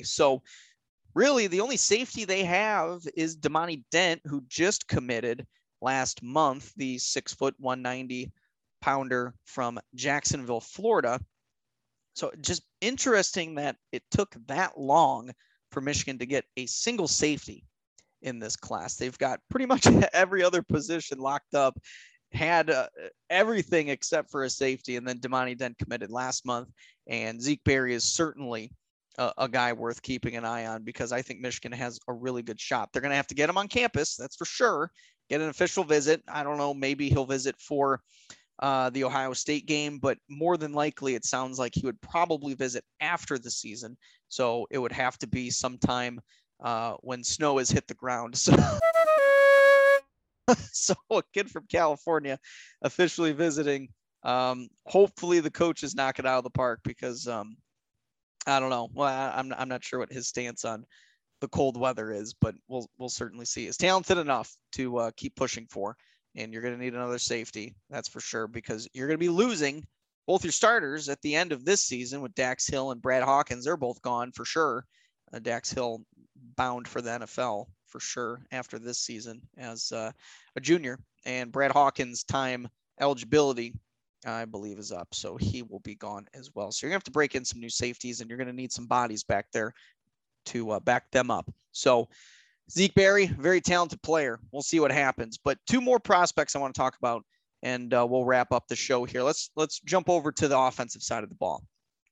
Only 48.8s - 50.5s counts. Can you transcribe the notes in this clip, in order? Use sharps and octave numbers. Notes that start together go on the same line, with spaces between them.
E5
E5
D#5
C#5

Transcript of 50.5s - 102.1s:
so a kid from California officially visiting. Um, hopefully, the coaches knock it out of the park because um, I don't know. Well, I, I'm I'm not sure what his stance on the cold weather is, but we'll we'll certainly see. He's talented enough to uh, keep pushing for, and you're going to need another safety, that's for sure, because you're going to be losing both your starters at the end of this season with Dax Hill and Brad Hawkins. They're both gone for sure. Uh, Dax Hill bound for the NFL for sure after this season as uh, a junior, and Brad Hawkins' time eligibility I believe, is up. So he will be gone as well. So you're going to have to break in some new safeties and you're going to need some bodies back there to uh, back them up. So Zeke Berry, very talented player. We'll see what happens. But two more prospects I want to talk about, and uh, we'll wrap up the show here. Let's let's jump over to the offensive side of the ball.